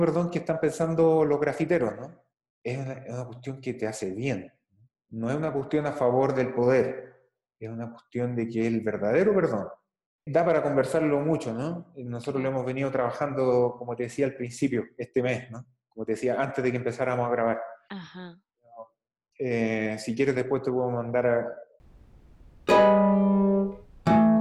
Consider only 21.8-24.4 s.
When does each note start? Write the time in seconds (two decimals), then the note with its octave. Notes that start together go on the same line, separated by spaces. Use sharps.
22.69 G3 G#4 B4 D#5
24.07 E3 A3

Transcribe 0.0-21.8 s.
perdón que están pensando los grafiteros, ¿no? Es una, cuestión que te hace bien. No es una cuestión a favor del poder, es una cuestión de que el verdadero perdón. Da para conversarlo mucho, ¿no? Nosotros lo hemos venido trabajando, como te decía al principio, este mes, ¿no? Como te decía, antes de que empezáramos a grabar. Eh, si quieres, después te puedo mandar